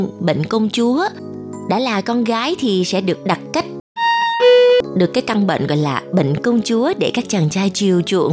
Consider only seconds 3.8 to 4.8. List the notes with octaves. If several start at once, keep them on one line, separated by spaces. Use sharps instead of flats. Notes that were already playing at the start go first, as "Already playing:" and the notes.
A#5
B4